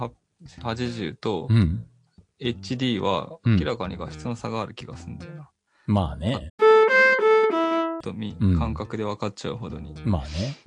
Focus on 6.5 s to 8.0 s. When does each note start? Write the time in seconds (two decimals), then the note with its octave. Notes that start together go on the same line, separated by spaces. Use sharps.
6.61 A4
6.91 C5
7.22 A4
7.53 E4